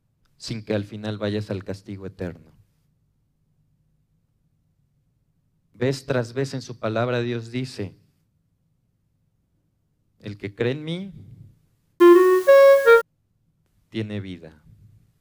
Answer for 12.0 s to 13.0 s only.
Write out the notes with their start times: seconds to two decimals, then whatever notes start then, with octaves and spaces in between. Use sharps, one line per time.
12.01 F4
12.15 F#4
12.48 C#5
12.87 A#4